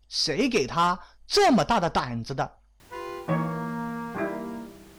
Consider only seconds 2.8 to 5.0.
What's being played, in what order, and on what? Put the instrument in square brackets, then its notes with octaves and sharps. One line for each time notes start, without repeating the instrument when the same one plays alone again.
[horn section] F4 G4 B4
[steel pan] E3 D#4 C#5 [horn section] A#3
[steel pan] G3 D#4 E4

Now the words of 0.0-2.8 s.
谁给他这么大的胆子的？